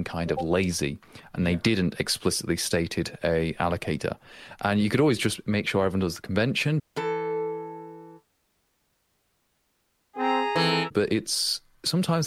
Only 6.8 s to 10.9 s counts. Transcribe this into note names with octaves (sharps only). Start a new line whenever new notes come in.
E3 A4
C4 G#4 A#5
D#3 E3 C4 A4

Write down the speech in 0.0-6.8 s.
kind of lazy and they didn't explicitly stated a allocator. And you could always just make sure everyone does the convention,